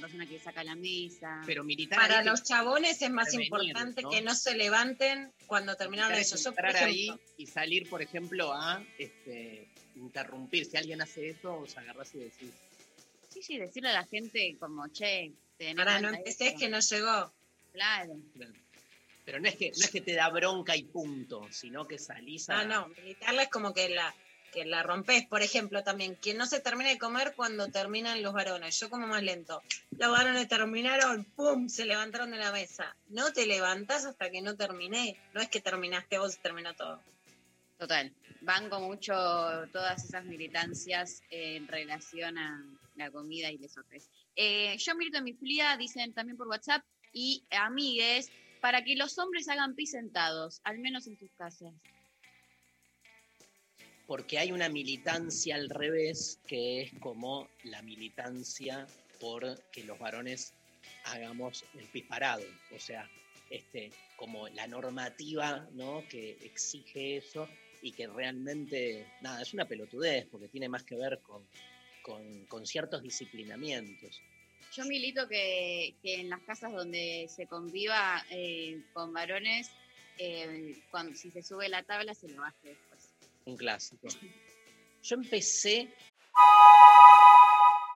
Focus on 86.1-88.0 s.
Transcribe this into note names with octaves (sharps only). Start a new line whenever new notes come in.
G#5 B5 D#6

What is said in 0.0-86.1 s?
persona que saca la mesa. Pero militar. Para ahí los chabones es más importante ¿no? que no se levanten cuando terminaron eso. Yo, por entrar ahí ejemplo, y salir, por ejemplo, a este, interrumpir. Si alguien hace eso, os agarrás y decís. Sí, sí, decirle a la gente como, che, para no esto. que no llegó. Claro. claro. Pero no es, que, no es que te da bronca y punto, sino que salís a. No, no, militarla es como que la, que la rompes. Por ejemplo, también, quien no se termina de comer cuando terminan los varones. Yo como más lento. Los varones terminaron, ¡pum! Se levantaron de la mesa. No te levantás hasta que no terminé. No es que terminaste vos y terminó todo. Total. Banco mucho todas esas militancias en relación a la comida y lesotres. Eh, yo milito en mi filia, dicen también por WhatsApp, y amigues, para que los hombres hagan pis sentados, al menos en sus casas. porque hay una militancia al revés, que es como la militancia por que los varones hagamos el pis parado. O sea, este, como la normativa ¿no? que exige eso y que realmente, nada, es una pelotudez, porque tiene más que ver con, con, con ciertos disciplinamientos. Yo milito que, que en las casas donde se conviva eh, con varones, eh, cuando, si se sube la tabla se lo baje después. un clásico. Yo empecé